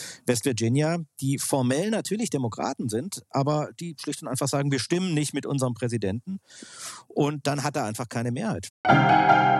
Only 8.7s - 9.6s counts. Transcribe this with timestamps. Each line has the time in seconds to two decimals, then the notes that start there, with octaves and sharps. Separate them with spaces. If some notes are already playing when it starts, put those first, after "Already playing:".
8.85 F#5
8.89 C2 C3 D#3 F5 G5
9.09 F#5 G#5
9.29 F5 G5